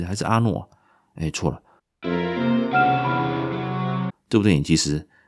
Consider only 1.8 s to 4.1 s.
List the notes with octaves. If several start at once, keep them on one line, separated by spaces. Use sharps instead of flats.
F2 E4 F4 A#4
C3 A#3 C5
C#2 D3 C#4 F#5 F6 E7
E2 B5
F#3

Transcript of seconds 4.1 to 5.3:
这部电影其实